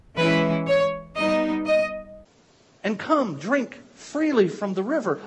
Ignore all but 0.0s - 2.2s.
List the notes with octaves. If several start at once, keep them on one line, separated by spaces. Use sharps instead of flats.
E3 G#3 C#4 E4 B4
C#5
G3 B3 D#4 D#5
D#5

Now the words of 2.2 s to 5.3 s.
And come, drink freely from the river.